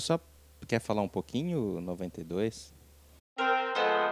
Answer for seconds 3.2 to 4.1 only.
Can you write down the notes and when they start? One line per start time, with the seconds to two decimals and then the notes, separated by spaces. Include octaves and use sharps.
3.38 C4 A#4
3.75 F3 G#3 B3 A4 C5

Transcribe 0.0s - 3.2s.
só. Quer falar um pouquinho, 92?